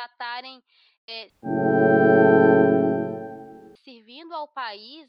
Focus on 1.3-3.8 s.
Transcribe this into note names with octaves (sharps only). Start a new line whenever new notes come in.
F#1 A2 C#3 A4 G5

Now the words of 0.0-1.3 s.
estarem, eh,